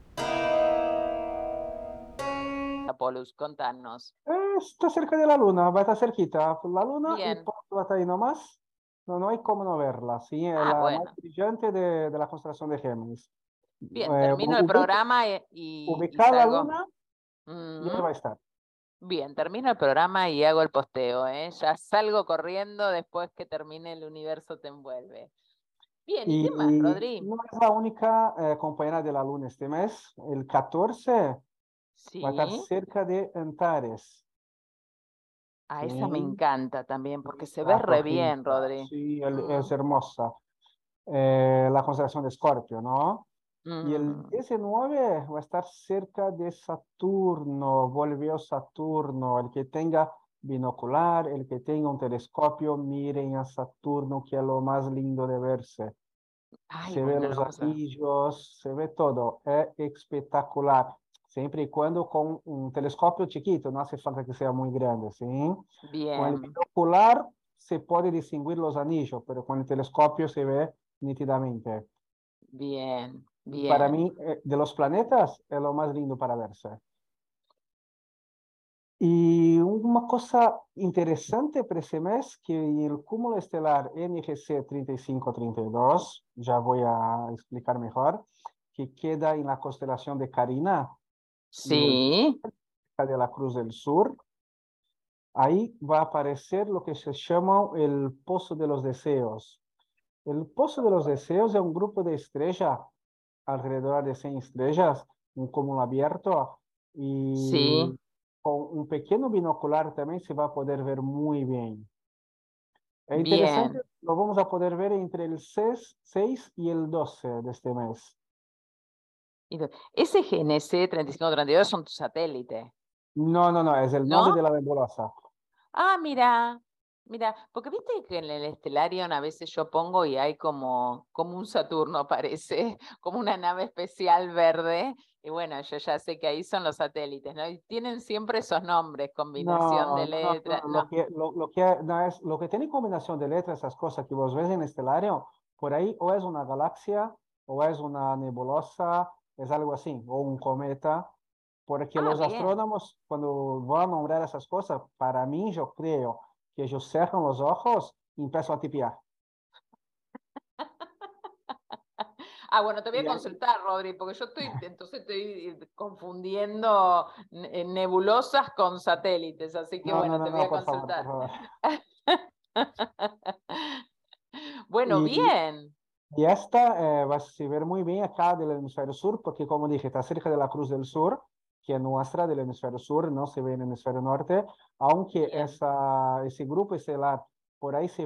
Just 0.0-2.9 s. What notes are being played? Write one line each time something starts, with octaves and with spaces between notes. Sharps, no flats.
A#3 B3 D#4 E4
C#4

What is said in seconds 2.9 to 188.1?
a Pollux? Contanos. está cerca de la luna, va a estar cerquita. La luna y Pollux va a estar ahí nomás. No, no hay cómo no verla, ¿sí? Ah, la más brillante de, de, la constelación de Géminis. Bien, eh, termino el programa y... Ubicada la luna, y va a estar. Bien, termino el programa y hago el posteo, ¿eh? Ya salgo corriendo después que termine el universo te envuelve. Bien, ¿y, qué más, Rodri? No es la única eh, compañera de la luna este mes. El 14 sí. va a estar cerca de Antares. A esa me encanta también, porque se ve re bien, Rodri. Sí, es hermosa. Eh, la constelación de Escorpio, ¿no? Y el 19 mm. va a estar cerca de Saturno, volvió Saturno. El que tenga binocular, el que tenga un telescopio, miren a Saturno, que es lo más lindo de verse. se ve los anillos, se ve todo, es espectacular. Siempre y cuando con un telescopio chiquito, no hace falta que sea muy grande, ¿sí? Bien. Con el binocular se puede distinguir los anillos, pero con el telescopio se ve nítidamente. Bien, bien. Para mí, eh, de los planetas, es lo más lindo para verse. Y una cosa interesante para ese mes, que el cúmulo estelar NGC 3532, ya voy a explicar mejor, que queda en la constelación de Carina, sí. de la Cruz del Sur, ahí va a aparecer lo que se llama el Pozo de los Deseos. El Pozo de los Deseos es un grupo de estrellas, alrededor de 100 estrellas, un cúmulo abierto, y sí con un pequeño binocular también se va a poder ver muy bien. Es interesante, lo vamos a poder ver entre el 6, y el 12 de este mes. Ese GNC 3532 son tus satélites. No, no, no, es el nombre de la nebulosa. Ah, mira, mira, porque viste que en el Estelarion a veces yo pongo y hay como, como un Saturno, parece, como una nave especial verde, y bueno, yo ya sé que ahí son los satélites, ¿no? Y tienen siempre esos nombres, combinación de letras. No, Lo, que, lo, que, es, lo que tiene combinación de letras, esas cosas que vos ves en estelario, por ahí o es una galaxia, o es una nebulosa, es algo así, o un cometa, porque ah, los astrónomos, cuando van a nombrar esas cosas, para mí yo creo que ellos cierran los ojos y empiezan a tipear. Ah, bueno, te voy a consultar, Rodri, porque yo estoy, entonces estoy confundiendo nebulosas con satélites, así que bueno, te voy a consultar. bueno, bien. Y esta eh, va a ver muy bien acá del hemisferio sur, porque como dije, está cerca de la Cruz del Sur, que es nuestra del hemisferio sur, no se ve en el hemisferio norte, aunque esa, ese grupo estelar por ahí se